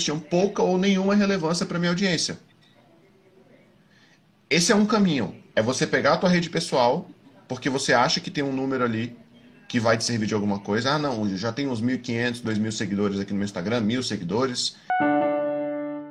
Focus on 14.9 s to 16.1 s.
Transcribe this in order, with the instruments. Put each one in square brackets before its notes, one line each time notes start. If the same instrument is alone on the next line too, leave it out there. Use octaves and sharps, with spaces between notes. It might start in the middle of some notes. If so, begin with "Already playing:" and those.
Already playing: [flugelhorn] F#5
[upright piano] D3 D4
D3 D4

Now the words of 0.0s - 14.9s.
tinham pouca ou nenhuma relevância para minha audiência. Esse é um caminho. É você pegar a tua rede pessoal, porque você acha que tem um número ali que vai te servir de alguma coisa. Ah, não, já tenho uns 1.500, 2.000 seguidores aqui no meu Instagram, mil seguidores,